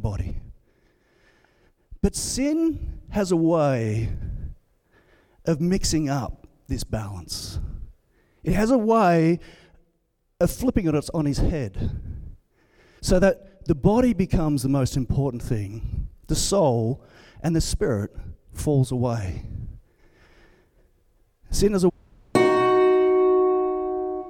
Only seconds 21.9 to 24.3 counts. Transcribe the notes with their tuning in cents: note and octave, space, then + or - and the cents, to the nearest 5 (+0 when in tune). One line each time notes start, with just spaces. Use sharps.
D#4 +5 F#4 +0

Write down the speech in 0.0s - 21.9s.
body. But sin has a way of mixing up this balance. It has a way of flipping it on his head so that the body becomes the most important thing, the soul and the spirit falls away. Sin is a